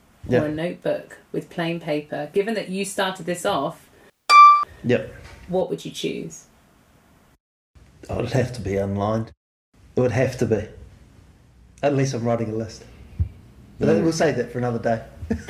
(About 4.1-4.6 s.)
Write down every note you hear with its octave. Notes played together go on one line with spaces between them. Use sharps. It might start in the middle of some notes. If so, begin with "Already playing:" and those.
D6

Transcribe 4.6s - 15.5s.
Yep. what would you choose Oh, it'd have to be unlined. It would have to be. Unless I'm writing a list. But then we'll save that for another day.